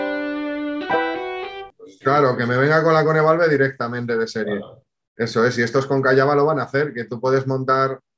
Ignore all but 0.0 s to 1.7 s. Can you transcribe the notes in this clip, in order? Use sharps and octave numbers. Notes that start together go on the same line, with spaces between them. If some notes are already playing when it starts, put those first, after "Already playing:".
Already playing: D4 G4 C5 G5 B5
F#4
E4 B4 E5 G5 B5
F#4
G4